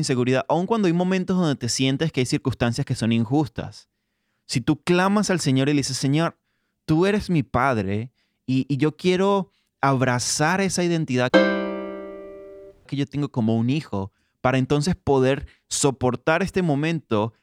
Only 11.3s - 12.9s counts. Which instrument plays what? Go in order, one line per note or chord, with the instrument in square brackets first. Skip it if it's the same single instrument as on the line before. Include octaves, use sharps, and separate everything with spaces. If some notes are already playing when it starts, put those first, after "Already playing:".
[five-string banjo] G3 D#4 E4 C5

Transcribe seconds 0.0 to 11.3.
inseguridad, aun cuando hay momentos donde te sientes que hay circunstancias que son injustas, si tú clamas al Señor y le dices, Señor, tú eres mi Padre y, yo quiero abrazar esa identidad